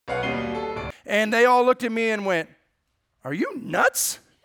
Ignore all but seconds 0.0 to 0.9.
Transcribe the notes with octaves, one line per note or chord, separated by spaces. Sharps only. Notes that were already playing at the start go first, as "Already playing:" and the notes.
B1 B3 F5 F#5
D#2 B2 G3 C7 D#7 G7
A4
D1 D5 D7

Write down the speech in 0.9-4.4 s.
and they all looked at me and went, Are you nuts?